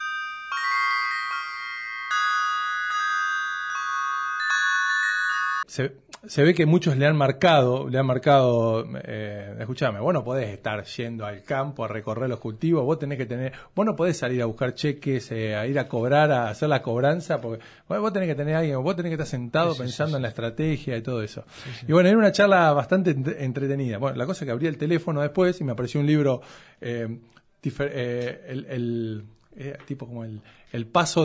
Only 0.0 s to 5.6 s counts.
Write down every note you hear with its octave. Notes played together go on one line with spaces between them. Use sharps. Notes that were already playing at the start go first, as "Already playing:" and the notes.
Already playing: D#6 G6 D7
C#6 F6
A#6
B6
C7
B6
B6
A#6
C#6 F6
D#6 F#6 G#6
D#6 F#6 G#6
G6
G6
F#6
C#6
A6
C#6 F#6 G#6
A6
A#6
A6
D#6 F#6 A#6